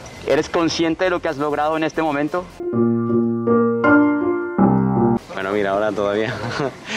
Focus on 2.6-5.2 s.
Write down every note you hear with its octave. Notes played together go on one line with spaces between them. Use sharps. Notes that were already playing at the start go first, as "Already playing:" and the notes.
Already playing: F4
A#2
A#2
A#3
D4 C6 F6
F4
C2
A#2